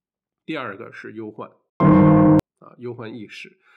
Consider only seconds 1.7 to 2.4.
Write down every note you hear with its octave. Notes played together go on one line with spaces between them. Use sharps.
G#1 G2 D#3 C6
D#3